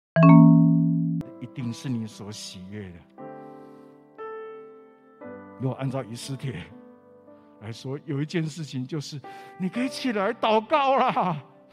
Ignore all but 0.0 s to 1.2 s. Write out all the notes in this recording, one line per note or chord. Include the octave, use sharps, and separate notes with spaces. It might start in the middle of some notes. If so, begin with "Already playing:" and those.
E3
C#4
A#3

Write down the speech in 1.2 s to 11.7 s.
一定是你所喜悦的。如果按照以斯帖来说，有一件事情就是你可以起来祷告啦，